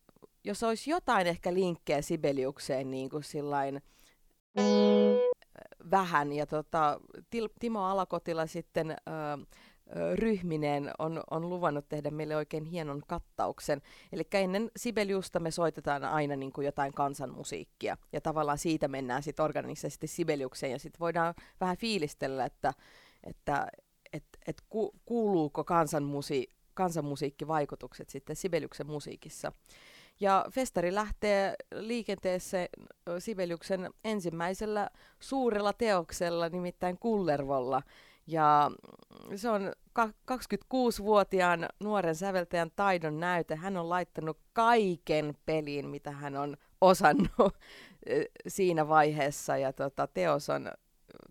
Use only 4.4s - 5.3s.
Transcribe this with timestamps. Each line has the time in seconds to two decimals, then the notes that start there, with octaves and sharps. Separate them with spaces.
4.57 G#3 B3